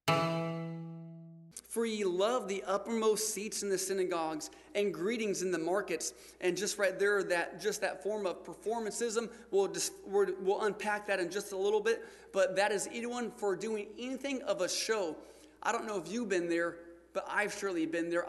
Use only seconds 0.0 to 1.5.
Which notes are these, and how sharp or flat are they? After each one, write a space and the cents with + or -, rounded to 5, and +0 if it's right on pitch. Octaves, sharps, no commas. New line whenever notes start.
E3 +5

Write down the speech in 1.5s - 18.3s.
For ye love the uppermost seats in the synagogues and greetings in the markets. And just right there, that just that form of performancism, we'll, just, we'll unpack that in just a little bit. But that is anyone for doing anything of a show. I don't know if you've been there, but I've surely been there.